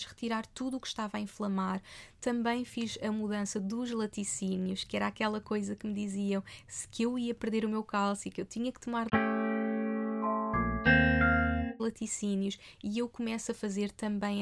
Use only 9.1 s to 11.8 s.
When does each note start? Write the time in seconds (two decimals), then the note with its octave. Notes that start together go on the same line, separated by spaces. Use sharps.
9.13 A3 C#4 G4
10.22 E5 A5 C6
10.54 A#1 A#2 D6 G#6 C7
10.86 D#2 A#3 C4 G6
11.21 F5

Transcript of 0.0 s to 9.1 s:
retirar tudo o que estava a inflamar. Também fiz a mudança dos laticínios, que era aquela coisa que me diziam que eu ia perder o meu cálcio, que eu tinha que tomar